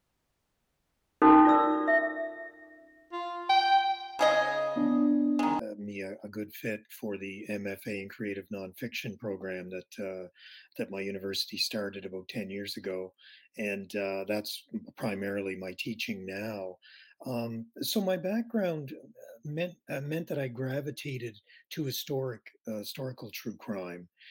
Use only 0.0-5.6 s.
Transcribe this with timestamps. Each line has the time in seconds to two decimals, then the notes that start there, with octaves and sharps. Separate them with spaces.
1.22 C#4 D#4 F#4 A4 A#4 C5
1.45 F4 D5 E6
1.88 E5
3.12 F4
3.49 G5
4.19 C#3 G#4 D#5
4.76 B3 D4
5.39 D#3 G#3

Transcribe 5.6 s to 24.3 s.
me a, a, good fit for the MFA in Creative Nonfiction program that uh, that my university started about ten years ago, and uh, that's primarily my teaching now. Um, so my background uh, meant uh, meant that I gravitated to historic uh, historical true crime.